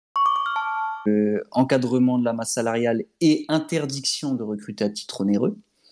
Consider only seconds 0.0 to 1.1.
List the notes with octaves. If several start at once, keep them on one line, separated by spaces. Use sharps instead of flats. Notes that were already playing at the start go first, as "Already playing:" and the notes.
C#6
D6
D6
F6
A5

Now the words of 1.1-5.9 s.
encadrement de la masse salariale et interdiction de recruter à titre onéreux.